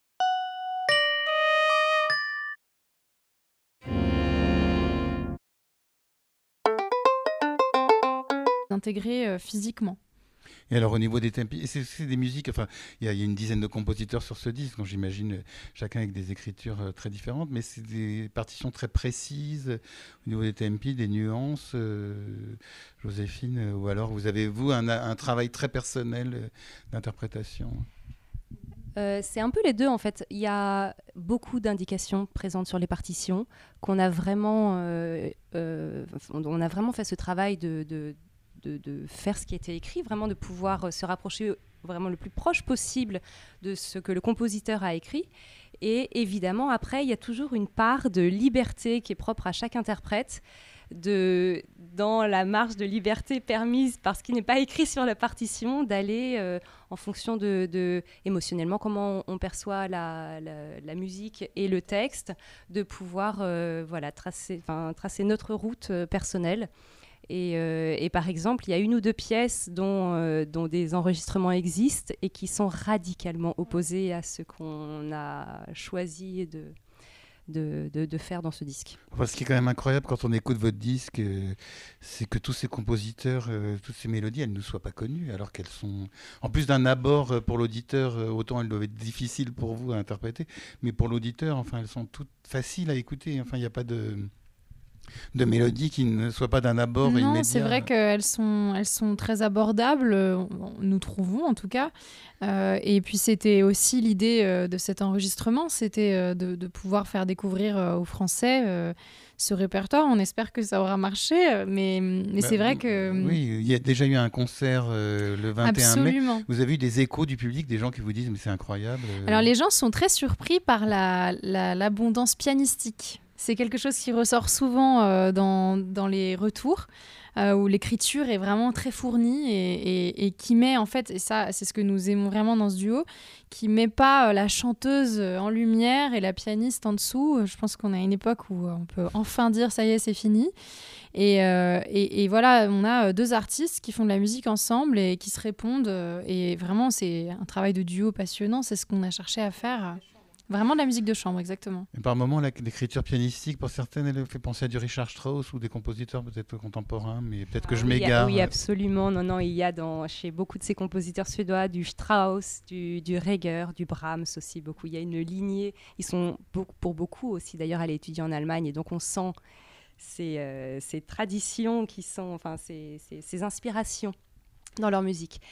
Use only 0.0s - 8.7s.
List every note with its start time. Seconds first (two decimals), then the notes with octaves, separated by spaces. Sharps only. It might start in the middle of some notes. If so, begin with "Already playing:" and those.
0.20 F#5
0.89 D5 A#6 F#7
1.28 D#5
1.70 D6
2.10 A6
3.87 F#1 D2 A#3 C4 F4
6.66 A3
6.79 G4
6.92 B4
7.05 C5
7.26 D#5
7.41 D4
7.59 C5
7.74 C4
7.89 A4
8.03 C4
8.30 C#4
8.46 B4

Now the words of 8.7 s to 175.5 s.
intégrer physiquement. Et alors au niveau des tempi, c'est des musiques, enfin il y, a une dizaine de compositeurs sur ce disque, j'imagine euh, chacun avec des écritures euh, très différentes, mais c'est des partitions très précises euh, au niveau des tempi, des nuances. Joséphine, ou alors vous avez vous un, travail très personnel d'interprétation? C'est un peu les deux en fait. Il y a beaucoup d'indications présentes sur les partitions qu'on a vraiment, on a vraiment fait ce travail de, faire ce qui été écrit, vraiment de pouvoir euh, se rapprocher vraiment le plus proche possible de ce que le compositeur a écrit. Et évidemment, après, il y a toujours une part de liberté qui est propre à chaque interprète, de, dans la marge de liberté permise par ce qui n'est pas écrit sur la partition, d'aller euh, en fonction de, émotionnellement comment on, perçoit la, musique et le texte, de pouvoir euh, voilà, tracer, tracer notre route personnelle. Euh, et, par exemple, il y a une ou deux pièces dont, euh, dont, des enregistrements existent et qui sont radicalement opposés à ce qu'on a choisi de, faire dans ce disque. ce qui est quand même incroyable quand on écoute votre disque, euh, c'est que tous ces compositeurs, toutes ces mélodies, elles ne nous soient pas connues, alors qu'elles sont, en plus d'un abord pour l'auditeur, autant elles doivent être difficiles pour vous à interpréter, mais pour l'auditeur, enfin, elles sont toutes faciles à écouter. Enfin, il n'y a pas de de mélodies qui ne soient pas d'un abord non, immédiat. c'est vrai qu'elles sont, elles sont très abordables, nous trouvons en tout cas. Euh, et puis c'était aussi l'idée euh, de cet enregistrement, c'était euh, de, pouvoir faire découvrir aux Français ce répertoire. On espère que ça aura marché, mais, mais c'est bah, vrai que... Oui, il y a déjà eu un concert le 21 Absolument. mai. Vous avez eu des échos du public, des gens qui vous disent mais c'est incroyable. Alors les gens sont très surpris par l'abondance la, pianistique c'est quelque chose qui ressort souvent euh, dans, dans, les retours, euh, où l'écriture est vraiment très fournie et, qui met, en fait, et ça, c'est ce que nous aimons vraiment dans ce duo, qui met pas euh, la chanteuse en lumière et la pianiste en dessous. Je pense qu'on a une époque où on peut enfin dire ça y est, c'est fini. Et, et, voilà, on a deux artistes qui font de la musique ensemble et qui se répondent. Et vraiment, c'est un travail de duo passionnant. C'est ce qu'on a cherché à faire Vraiment de la musique de chambre, exactement. Et par moments, l'écriture pianistique, pour certaines, elle fait penser à du Richard Strauss ou des compositeurs peut-être contemporains, mais peut-être que je m'égare. Oui, absolument. Non, non, il y a dans, chez beaucoup de ces compositeurs suédois du Strauss, du, du Reger, du Brahms aussi beaucoup. Il y a une lignée. Ils sont pour beaucoup aussi d'ailleurs à étudier en Allemagne, et donc on sent ces, euh, ces traditions qui sont, enfin, ces, ces, inspirations dans leur musique.